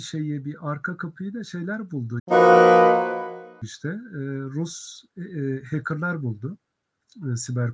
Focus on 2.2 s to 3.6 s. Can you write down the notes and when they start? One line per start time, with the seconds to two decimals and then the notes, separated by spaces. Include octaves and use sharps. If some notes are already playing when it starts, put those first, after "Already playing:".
2.29 F3 A#3 D#4 F#4 B4